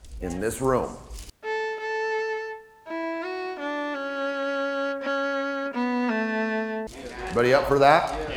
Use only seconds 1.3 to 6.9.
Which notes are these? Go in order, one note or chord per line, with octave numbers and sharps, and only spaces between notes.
A4
A4
E4
F#4
D4
C#4
C#4
B3
A3